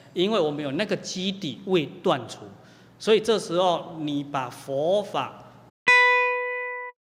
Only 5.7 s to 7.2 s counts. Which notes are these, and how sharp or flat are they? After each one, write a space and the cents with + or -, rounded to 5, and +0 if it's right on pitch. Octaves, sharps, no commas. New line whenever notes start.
B4 +5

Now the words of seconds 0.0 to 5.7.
因为我们有那个基底未断除，所以这时候你把佛法